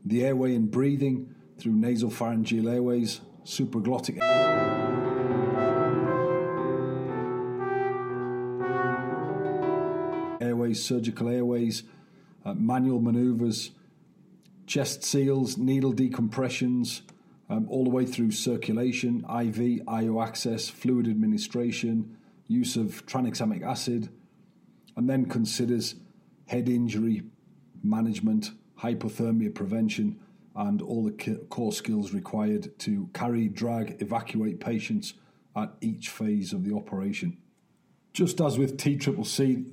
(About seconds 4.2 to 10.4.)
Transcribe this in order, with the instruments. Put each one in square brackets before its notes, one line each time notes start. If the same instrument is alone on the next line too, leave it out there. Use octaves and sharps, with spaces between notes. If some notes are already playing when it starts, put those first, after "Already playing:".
Already playing: [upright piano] B2 [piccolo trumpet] E5
[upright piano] C3
D#3
C3
A2
C3
B2
C3
B2
A2
B2
[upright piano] C3 [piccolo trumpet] E5
[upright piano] D#3
C3
E3
[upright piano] F#3 [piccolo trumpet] C5
[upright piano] E3
C3
[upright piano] B2 [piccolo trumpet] A4
[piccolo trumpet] G4
[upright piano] B2
[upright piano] C3 [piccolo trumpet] F#4
[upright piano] B2
C3
D#3
G3
F#4
E4
E4